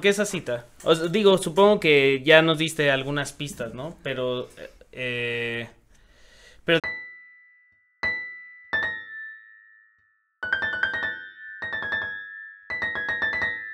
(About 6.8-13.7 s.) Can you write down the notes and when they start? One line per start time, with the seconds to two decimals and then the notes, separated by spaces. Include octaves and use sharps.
6.84 B6
8.03 B6
8.73 A6
8.83 A#6
10.43 F#6
10.53 G6
10.62 A6
10.73 F#6
10.83 G6
10.94 A#6
11.03 A6
11.62 A#6
11.73 A6
11.82 G#6
11.92 A6
12.02 G#6
12.70 B6
12.82 A#6
12.95 G#6
13.09 A#6
13.22 A6
13.33 B6
13.42 A#6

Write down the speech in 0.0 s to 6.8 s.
qué esa cita? Os digo, supongo que ya nos diste algunas pistas, ¿no? Pero, eh, pero